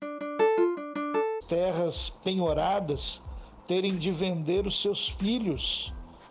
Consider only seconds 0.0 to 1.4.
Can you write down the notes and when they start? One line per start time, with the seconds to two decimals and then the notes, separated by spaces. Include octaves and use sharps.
0.02 D4
0.21 D4
0.39 A4
0.58 F4
0.77 D4
0.95 D4
1.14 A4